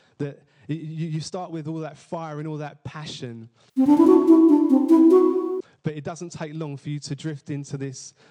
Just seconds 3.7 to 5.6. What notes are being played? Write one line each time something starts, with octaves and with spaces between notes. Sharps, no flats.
C4
D4
E4
F#4
E4
D4
C4
E4
F#4